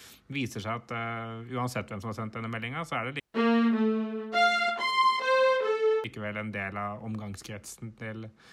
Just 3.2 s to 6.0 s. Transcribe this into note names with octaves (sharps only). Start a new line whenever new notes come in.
A#3
A3
F5
C6
C5
A4